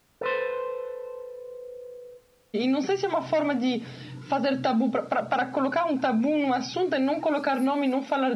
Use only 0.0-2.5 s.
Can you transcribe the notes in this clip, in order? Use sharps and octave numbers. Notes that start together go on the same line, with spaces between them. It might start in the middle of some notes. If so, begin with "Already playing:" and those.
A4 B4 C5